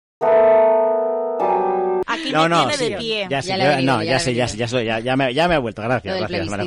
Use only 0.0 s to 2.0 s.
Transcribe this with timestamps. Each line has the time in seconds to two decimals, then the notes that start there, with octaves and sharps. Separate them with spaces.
0.21 A3 B3 A#4
1.39 F#3 G3 G#5 A5